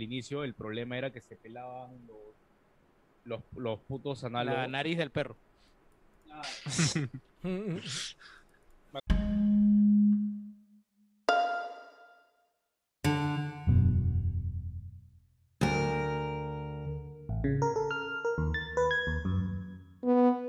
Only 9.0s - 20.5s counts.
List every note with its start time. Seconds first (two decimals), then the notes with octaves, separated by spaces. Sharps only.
9.10 G#3
11.29 F5
13.04 D3
13.67 E1 F#2 B2
15.61 D2 A#4
17.29 A1
17.44 C#3
17.62 A#4
17.76 A4
17.91 F6
18.25 A#4
18.38 D#2
18.54 A6
18.77 B4
18.91 G#6
19.07 D#2
19.25 F#2
20.04 B3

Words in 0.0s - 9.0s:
inicio el problema era que se pelaban los, los, los putos análogos. La nariz del perro. Me